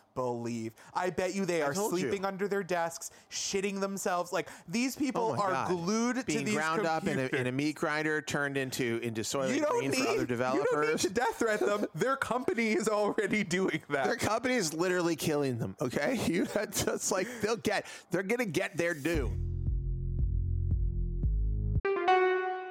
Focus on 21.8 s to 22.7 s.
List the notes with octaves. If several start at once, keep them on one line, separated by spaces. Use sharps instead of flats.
G4
F4
F#4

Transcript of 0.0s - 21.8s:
believe. I bet you they are told you. sleeping under their desks, shitting themselves. Like these people Oh are God. glued being to these ground up in a, in a meat grinder, turned into into soylent You don't green need for other developers. You don't need to death threat them. Their company is already doing that. Their company is literally killing them. Okay, you that's just like they'll get. They're gonna get their due.